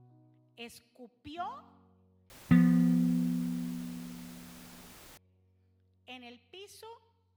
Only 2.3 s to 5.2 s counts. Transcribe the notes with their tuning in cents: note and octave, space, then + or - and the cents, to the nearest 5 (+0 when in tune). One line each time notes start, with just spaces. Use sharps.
F3 +0 B3 +0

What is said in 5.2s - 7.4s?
en el piso